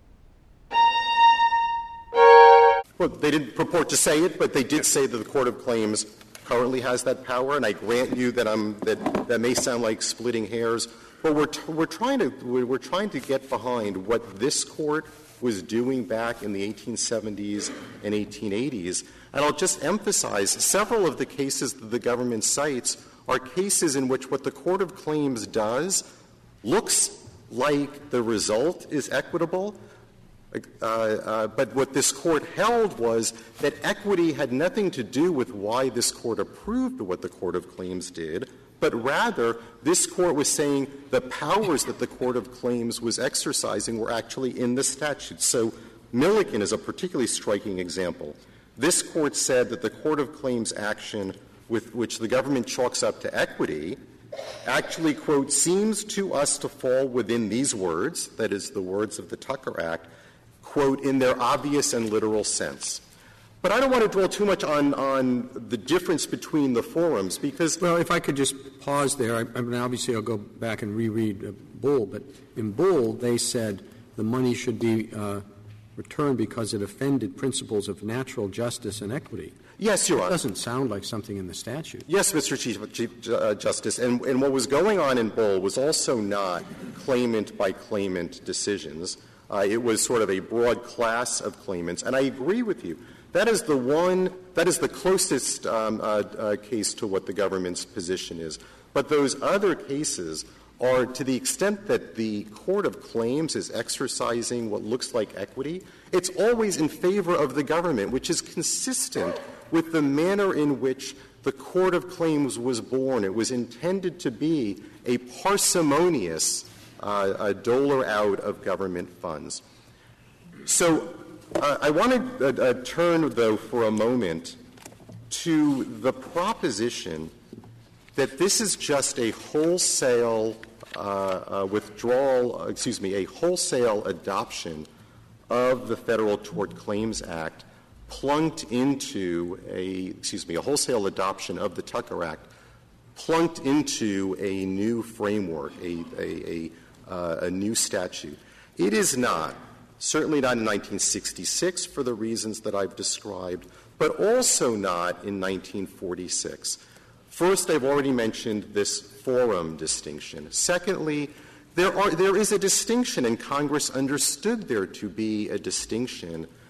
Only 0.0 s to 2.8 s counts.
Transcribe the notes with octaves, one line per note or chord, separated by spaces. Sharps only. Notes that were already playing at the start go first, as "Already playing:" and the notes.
A#5
A#4 C#5 G5